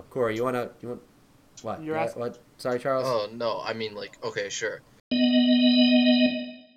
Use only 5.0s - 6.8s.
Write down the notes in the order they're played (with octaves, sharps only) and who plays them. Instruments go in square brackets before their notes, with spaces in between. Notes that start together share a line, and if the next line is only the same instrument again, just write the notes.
[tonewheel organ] B3 D#5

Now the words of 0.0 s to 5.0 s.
know, Cory. You wanna? You want? What? You're asking- what? Sorry, Charles. Oh no, I mean like okay, sure.